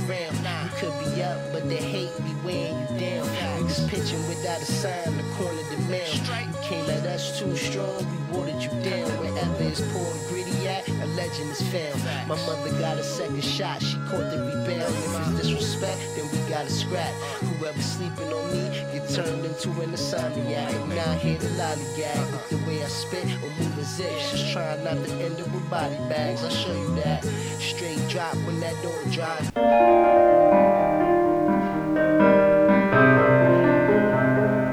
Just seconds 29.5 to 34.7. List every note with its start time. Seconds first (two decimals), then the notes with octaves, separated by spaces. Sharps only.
29.56 A#3 D5 F5
29.72 F5 G#5
29.80 F4
29.88 D#5 G5
30.04 F4 D5 F5
30.16 C5 D#5
30.28 D#3 D5 F5
30.40 D#5 G5
30.52 G3 F5 G#5
30.76 D#3 D#5 G5
31.00 F4 D5 F5
31.25 D#3
31.48 G3
31.72 D#3
31.96 D#3 C5 D#5
32.20 G3 A#4 D5
32.44 D#3
32.69 G3
32.92 C3 G#4 C5
33.16 C3 A#4 D5
33.40 F3 C5 D#5
33.64 D4
33.88 G#3
34.13 C3
34.36 G#3 C5 D#5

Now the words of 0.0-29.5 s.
around. Could be up, but the hate be weighing you down. Pitching without a sign, the corner the mail. Too strong, we watered you down. Wherever it's poor and gritty at, a legend is found. My mother got a second shot, she caught the rebound. If it's disrespect, then we gotta scrap. Whoever sleeping on me, get turned into an insomniac. I'm not here to lollygag the way I spit or move a zip. Just trying not to end up with body bags, I'll show you that. Straight drop when that door drive.